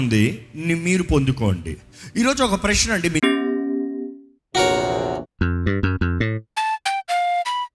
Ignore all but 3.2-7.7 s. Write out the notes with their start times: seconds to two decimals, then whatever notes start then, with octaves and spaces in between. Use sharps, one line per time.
3.23 B3 C#4 G4 A#6
4.55 A#1 E2 C3 F#4 A#4 C#5
5.41 F2
5.66 G2
5.83 F#2
6.01 F2
6.20 A2
6.57 A5
6.86 G5
7.09 F5
7.46 B5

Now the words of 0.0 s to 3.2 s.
ఉంది మీరు పొందుకోండి. ఈరోజు ఒక ప్రశ్న అండి మీ